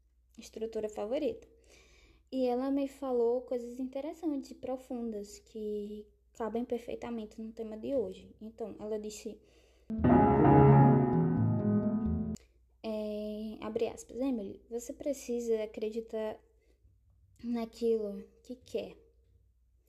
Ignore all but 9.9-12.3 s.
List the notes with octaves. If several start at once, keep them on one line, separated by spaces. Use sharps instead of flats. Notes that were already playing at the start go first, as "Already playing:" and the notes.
Already playing: A3
E2
B2
C#2 C#3
A3
D#3
C#2 C#3 C#4
C#3 A3
B2
A3
E3
A2
G#3
A3
E2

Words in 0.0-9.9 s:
instrutora favorita. E ela me falou coisas interessantes profundas que cabem perfeitamente no tema de hoje. Então, ela disse,